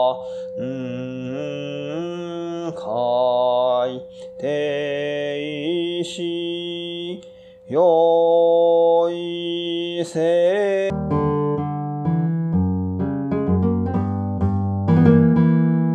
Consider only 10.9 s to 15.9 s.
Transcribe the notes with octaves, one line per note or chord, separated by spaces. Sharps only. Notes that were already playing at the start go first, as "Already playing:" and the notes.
Already playing: D#2 G3
D3
D3
E3
F#2
C#3 G3
G#3
F#2
A#3
C4
G2 B3
G2
E3 A#3
B3
A#3
E3